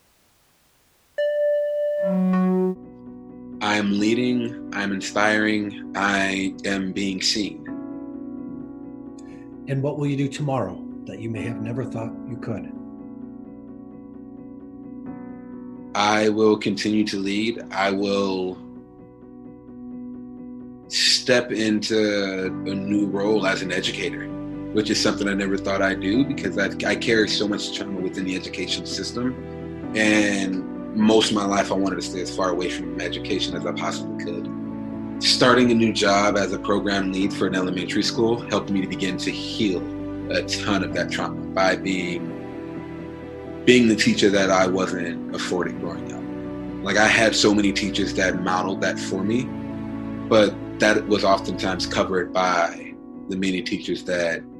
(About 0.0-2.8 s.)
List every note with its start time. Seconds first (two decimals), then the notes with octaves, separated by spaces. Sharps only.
1.18 D5
2.01 F#3
2.33 F#4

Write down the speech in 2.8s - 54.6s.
I'm leading, I'm inspiring, I am being seen. And what will you do tomorrow that you may have never thought you could? I will continue to lead. I will step into a new role as an educator, which is something I never thought I'd do because I, I carry so much trauma within the education system. And most of my life, I wanted to stay as far away from education as I possibly could. Starting a new job as a program lead for an elementary school helped me to begin to heal a ton of that trauma by being being the teacher that I wasn't afforded growing up. Like I had so many teachers that modeled that for me, but that was oftentimes covered by the many teachers that